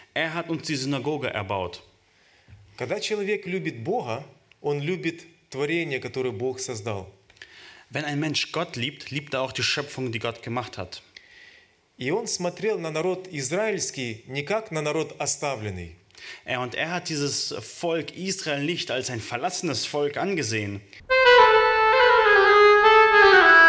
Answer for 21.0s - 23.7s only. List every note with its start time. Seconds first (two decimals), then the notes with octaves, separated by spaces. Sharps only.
21.11 C5
21.25 B4
21.39 A4
21.53 A4
21.93 C5
22.00 B4
22.10 A#4
22.18 A4
22.26 G#4
22.36 G4
22.45 G#4
22.84 A4
23.13 G#4
23.22 G4
23.32 F#4
23.42 E4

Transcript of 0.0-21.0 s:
er hat uns die Synagoge erbaut. Когда человек любит Бога, он любит творение, которое Бог создал. Wenn ein Mensch Gott liebt, liebt er auch die Schöpfung, die Gott gemacht hat. И он смотрел на народ израильский не как на народ оставленный, Er und er hat dieses Volk Israel nicht als ein verlassenes Volk angesehen,